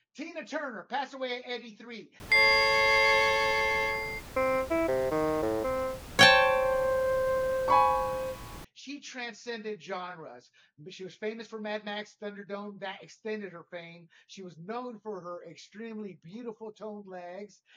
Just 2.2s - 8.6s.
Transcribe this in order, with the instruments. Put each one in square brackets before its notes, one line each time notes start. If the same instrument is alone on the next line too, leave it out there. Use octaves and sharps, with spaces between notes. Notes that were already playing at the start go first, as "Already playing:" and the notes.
[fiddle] A4 C#5 [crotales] C7
[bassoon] C4
E4
C3
D#3
A2
C4
[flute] C5 [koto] C#5 G5 A5
[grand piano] G#5 B5 C#6